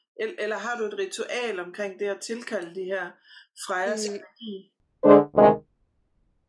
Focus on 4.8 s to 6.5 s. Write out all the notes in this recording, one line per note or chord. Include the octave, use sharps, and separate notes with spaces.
D3 G#3 D4 G#4 C5
D2 C3 D#3 G#3